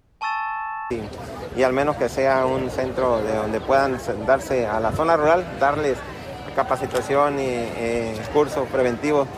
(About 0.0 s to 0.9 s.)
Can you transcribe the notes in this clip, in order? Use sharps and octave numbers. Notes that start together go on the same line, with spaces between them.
G#5 A5 C#6 E6 A6 E7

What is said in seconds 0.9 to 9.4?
y, y al menos que sea un centro de donde puedan darse a la zona rural, darles capacitación y eh, cursos preventivos